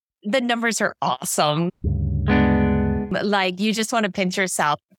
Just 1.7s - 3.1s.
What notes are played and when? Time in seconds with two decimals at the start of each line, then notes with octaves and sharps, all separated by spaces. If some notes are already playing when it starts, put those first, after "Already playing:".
1.84 D2 G2 C#3
2.28 G#3 B3 D4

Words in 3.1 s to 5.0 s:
Like you just want to pinch yourself